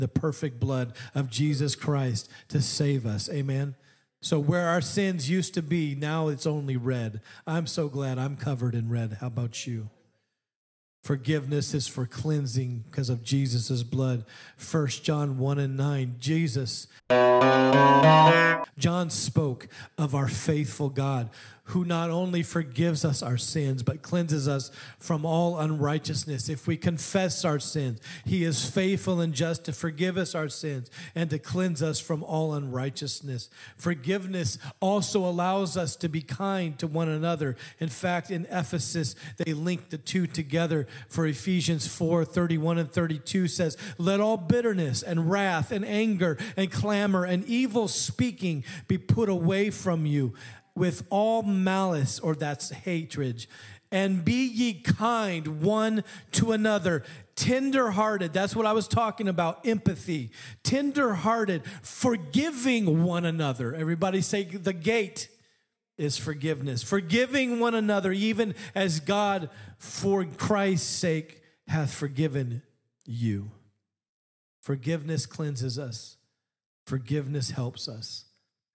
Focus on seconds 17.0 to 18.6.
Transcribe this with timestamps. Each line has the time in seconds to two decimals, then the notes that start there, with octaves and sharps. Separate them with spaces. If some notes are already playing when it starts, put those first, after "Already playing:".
17.10 B2
17.41 C3
17.73 C#3
18.03 D#3
18.26 E3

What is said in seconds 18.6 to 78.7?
John spoke of our faithful God who not only forgives us our sins, but cleanses us from all unrighteousness. If we confess our sins, he is faithful and just to forgive us our sins and to cleanse us from all unrighteousness. Forgiveness also allows us to be kind to one another. In fact, in Ephesus, they link the two together for Ephesians 4 31 and 32 says, Let all bitterness and wrath and anger and clamor and evil speaking be put away from you with all malice, or that's hatred, and be ye kind one to another, tender hearted. That's what I was talking about empathy, tender hearted, forgiving one another. Everybody say the gate is forgiveness, forgiving one another, even as God, for Christ's sake, hath forgiven you. Forgiveness cleanses us, forgiveness helps us.